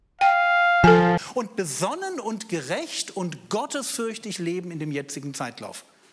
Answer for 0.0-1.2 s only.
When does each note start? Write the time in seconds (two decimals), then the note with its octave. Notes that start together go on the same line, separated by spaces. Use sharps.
0.21 F5 G5
0.84 F3 A4 G#5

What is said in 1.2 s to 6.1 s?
und besonnen und gerecht und gottesfürchtig leben in dem jetzigen Zeitlauf.